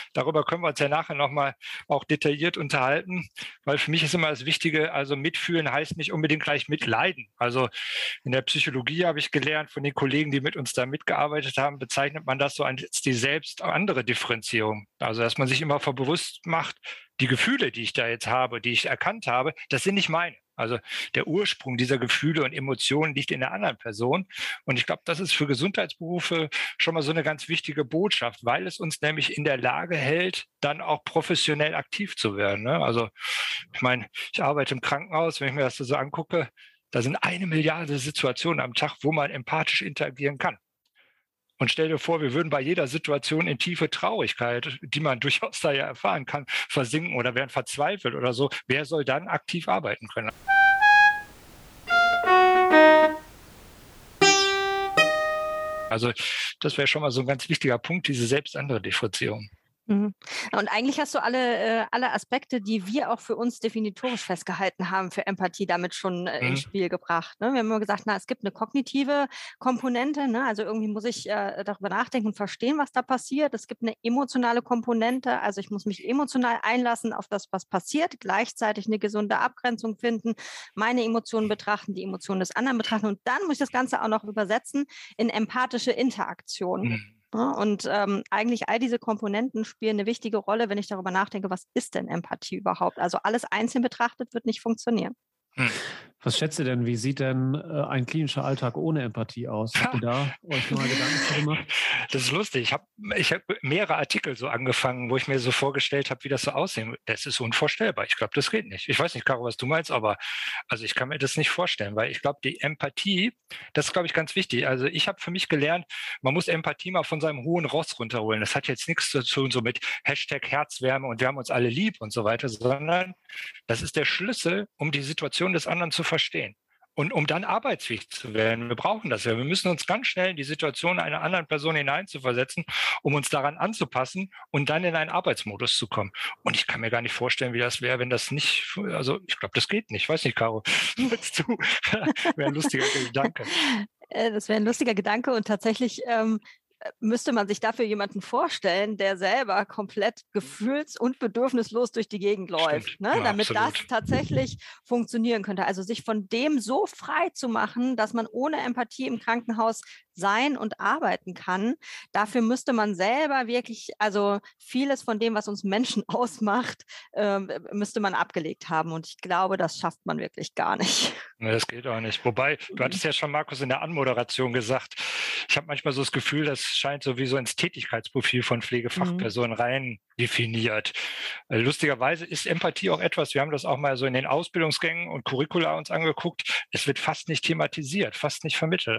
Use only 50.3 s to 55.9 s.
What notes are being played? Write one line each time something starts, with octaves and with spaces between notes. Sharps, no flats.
G5
G#5
F5
F#4
D#4
G4
D#5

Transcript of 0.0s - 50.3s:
darüber können wir uns ja nachher nochmal auch detailliert unterhalten, weil für mich ist immer das Wichtige, also mitfühlen heißt nicht unbedingt gleich mitleiden. Also in der Psychologie habe ich gelernt von den Kollegen, die mit uns da mitgearbeitet haben, bezeichnet man das so als die selbst andere Differenzierung. Also dass man sich immer bewusst macht, die Gefühle, die ich da jetzt habe, die ich erkannt habe, das sind nicht meine. Also der Ursprung dieser Gefühle und Emotionen liegt in der anderen Person. Und ich glaube, das ist für Gesundheitsberufe schon mal so eine ganz wichtige Botschaft, weil es uns nämlich in der Lage hält, dann auch professionell aktiv zu werden. Ne? Also ich meine, ich arbeite im Krankenhaus, wenn ich mir das so angucke, da sind eine Milliarde Situationen am Tag, wo man empathisch interagieren kann. Und stell dir vor, wir würden bei jeder Situation in tiefe Traurigkeit, die man durchaus da ja erfahren kann, versinken oder wären verzweifelt oder so. Wer soll dann aktiv arbeiten können?